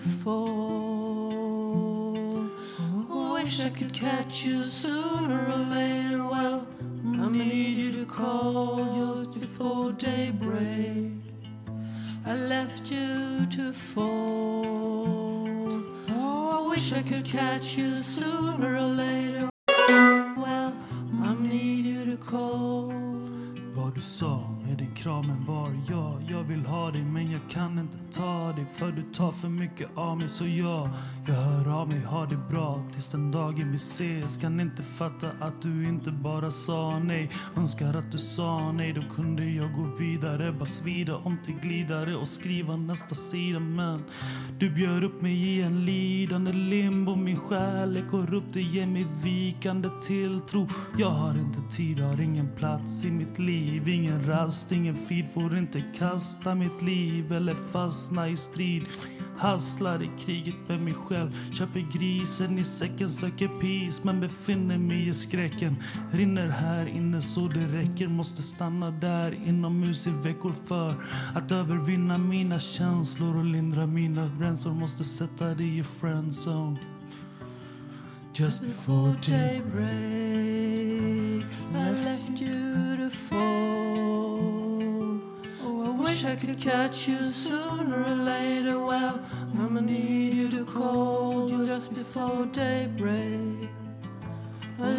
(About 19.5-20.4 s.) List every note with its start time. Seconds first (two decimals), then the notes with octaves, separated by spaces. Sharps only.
19.68 C#5
19.78 B4
19.88 B3